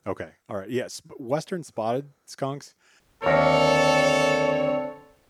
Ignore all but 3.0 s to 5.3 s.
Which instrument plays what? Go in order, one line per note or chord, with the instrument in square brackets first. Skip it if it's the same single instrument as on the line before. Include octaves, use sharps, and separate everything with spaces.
[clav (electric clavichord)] D#2 A#4 [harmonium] D3 C4 [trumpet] A4 [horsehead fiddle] C#5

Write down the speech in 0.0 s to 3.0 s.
Okay. All right. Yes. Western spotted skunks,